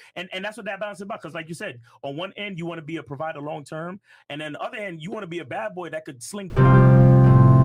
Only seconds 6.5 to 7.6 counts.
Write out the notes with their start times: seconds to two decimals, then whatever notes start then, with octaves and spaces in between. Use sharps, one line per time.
6.56 F2 C3 G3 C4 G4
6.65 F4
6.74 G4
7.24 A2 A3 C4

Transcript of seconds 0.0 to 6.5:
And and that's what that balance is about. Because like you said, on one end you want to be a provider long term, and then the other end you want to be a bad boy that could sling